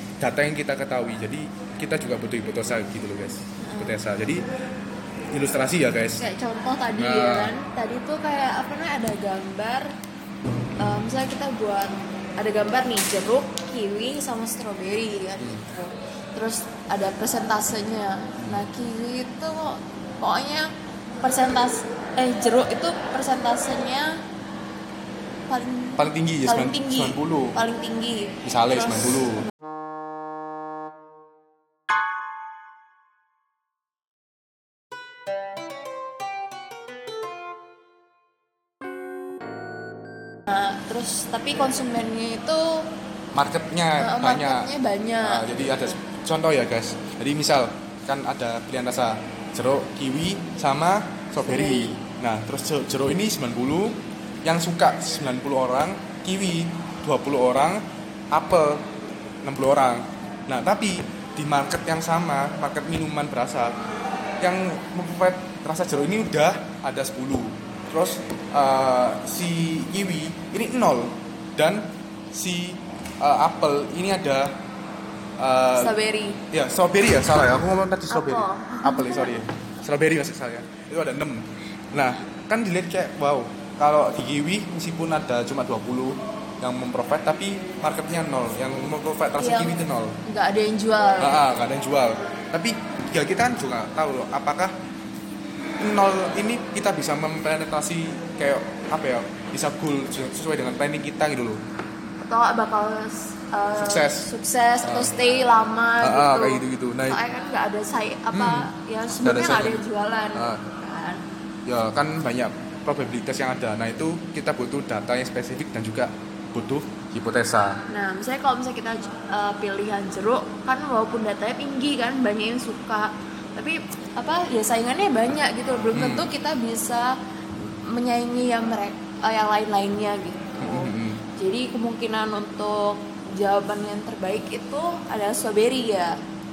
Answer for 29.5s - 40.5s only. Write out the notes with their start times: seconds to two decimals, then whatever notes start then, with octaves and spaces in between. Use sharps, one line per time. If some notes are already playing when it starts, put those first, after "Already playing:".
29.61 D#3
31.89 A5 C6 C#6 D#6 F#6 G#6
34.92 B4
35.27 G3
35.57 E4
35.70 C#4
35.85 C5
36.20 G4
36.51 F#4
36.71 A#4
36.88 B3
37.07 A4
37.23 F4
38.81 C#4 F#4 C5 F#5
39.41 A1 A#3 F#4 F#6
40.05 G6